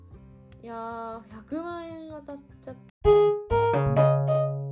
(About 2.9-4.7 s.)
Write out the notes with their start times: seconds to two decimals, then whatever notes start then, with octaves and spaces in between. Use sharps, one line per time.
3.05 D#3 G#4
3.51 G#2 A#4
3.73 C#3
3.86 A#2
3.96 C#3 D#5
4.28 D#5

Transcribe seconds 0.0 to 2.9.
いやー100万円当たっちゃっ